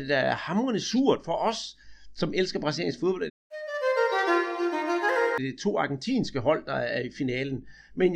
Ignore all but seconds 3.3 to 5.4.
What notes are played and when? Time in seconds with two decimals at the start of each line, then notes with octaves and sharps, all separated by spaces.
3.51 D#5
3.67 D5
3.81 C5
3.96 A#4
4.11 G4
4.26 F4
4.57 F4
4.71 D#4
4.87 F4
5.01 G#4
5.09 C5
5.16 A#4